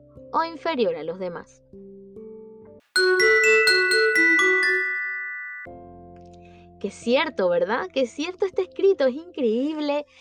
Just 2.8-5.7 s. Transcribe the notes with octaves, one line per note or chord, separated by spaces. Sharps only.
F#4 F#6
A4 B6
A4 E7
F#4 F#6
A4 F#6
E4 B6
F#4 D6
A6